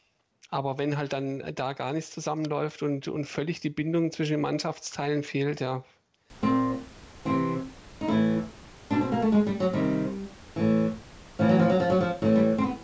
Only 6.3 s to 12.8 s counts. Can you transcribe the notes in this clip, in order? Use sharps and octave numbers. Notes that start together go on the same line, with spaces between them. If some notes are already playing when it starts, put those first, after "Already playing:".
A#2 C4
C3 E3 C4
D#4
A2 E3 E4
B2 D4
C4
A#3
A3
G#3
G3
F#3
C3 D#3 G3
A2 E3
A2 E3 F3
F#3
F3
F#3
F3
F#3
F3
A2 E3 F#3
G3
C4
B3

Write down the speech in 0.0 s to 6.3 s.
aber wenn halt dann da gar nichts zusammenläuft und, und völlig die Bindung zwischen den Mannschaftsteilen fehlt, ja,